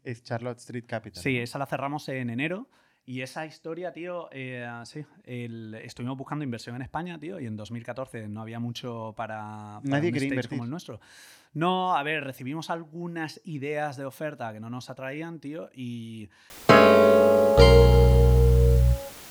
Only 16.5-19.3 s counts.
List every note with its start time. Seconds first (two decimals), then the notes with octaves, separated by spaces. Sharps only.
16.69 G2 G#3 A3 C#4
17.58 B1 F#2 A#4 C6